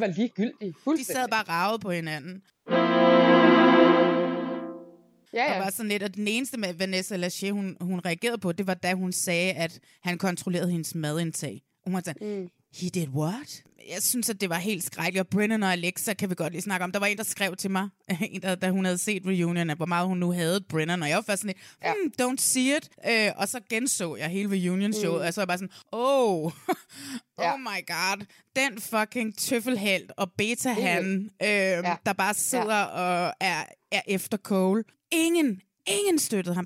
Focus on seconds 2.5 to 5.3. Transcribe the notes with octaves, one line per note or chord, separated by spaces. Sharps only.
F3 A#3 C4 E4